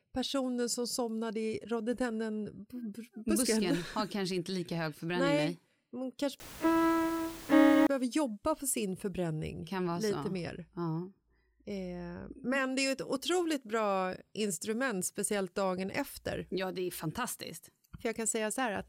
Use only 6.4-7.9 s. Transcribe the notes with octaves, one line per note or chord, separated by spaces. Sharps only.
E4
C#4 D#4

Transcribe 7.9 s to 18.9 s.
behöver jobba på sin förbränning Kan vara lite så. mer. Ja. Eh, men det är ju ett otroligt bra instrument, speciellt dagen efter. ja, det är fantastiskt. För jag kan säga så här att